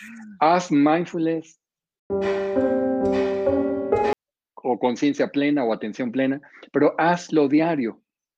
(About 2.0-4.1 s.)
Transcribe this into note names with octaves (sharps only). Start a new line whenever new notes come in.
G3
C4
G3
C#4
G#4